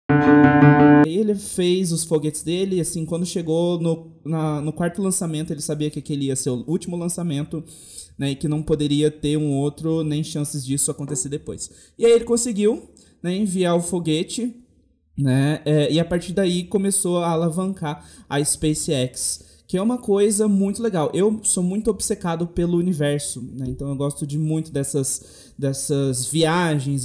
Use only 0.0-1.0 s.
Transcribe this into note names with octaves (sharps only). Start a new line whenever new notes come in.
D3
D3
D3
D3
D3